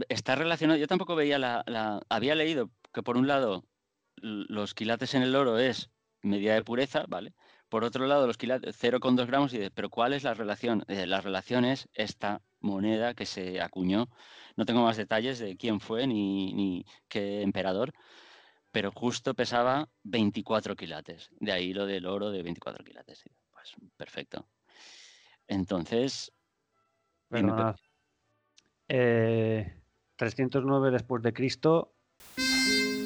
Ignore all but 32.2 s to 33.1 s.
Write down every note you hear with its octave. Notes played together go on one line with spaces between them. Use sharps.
C4 C5
G#3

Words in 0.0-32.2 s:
Está relacionado. Yo tampoco veía la, la- Había leído que por un lado los quilates en el oro es medida de pureza, ¿vale? Por otro lado, los quilates 0,2 gramos y de, pero ¿cuál es la relación? Eh, la relación es esta moneda que se acuñó. No tengo más detalles de quién fue ni, ni qué emperador, pero justo pesaba 24 quilates. De ahí lo del oro de 24 quilates. Pues perfecto. Entonces, dime, Perdonad. Pepe. Eh, 309 después de Cristo,